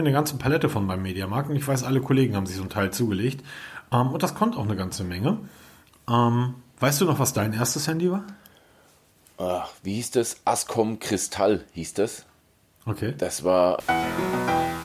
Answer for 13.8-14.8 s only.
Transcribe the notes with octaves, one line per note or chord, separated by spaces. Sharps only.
E2 F#5
E1
F#3
B2
E2 G5